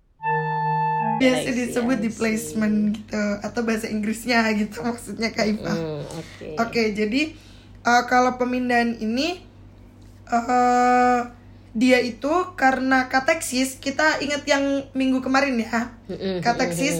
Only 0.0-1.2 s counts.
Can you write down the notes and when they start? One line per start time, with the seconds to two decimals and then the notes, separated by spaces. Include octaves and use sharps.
0.22 D#3 A5
0.61 D#3
0.99 A3 G#5